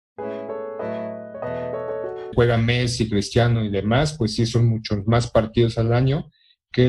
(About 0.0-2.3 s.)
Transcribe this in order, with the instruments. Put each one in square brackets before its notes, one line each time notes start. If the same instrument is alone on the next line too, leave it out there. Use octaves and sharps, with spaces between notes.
[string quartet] A2 G#3 C#4 E4 [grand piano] G#4 B4
[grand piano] A4 C#5
[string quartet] A2 F#3 A3 E4 [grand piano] B4 D#5
[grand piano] C#5
[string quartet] E2 B2 A3 [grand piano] B4 D#5
[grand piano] A4 C#5
A4 C#5
F#4 A4